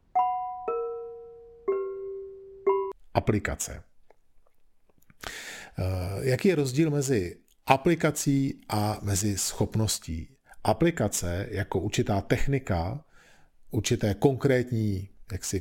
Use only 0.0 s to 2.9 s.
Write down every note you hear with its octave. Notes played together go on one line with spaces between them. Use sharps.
F#5 B5
A#4
G4 B4
G4 B5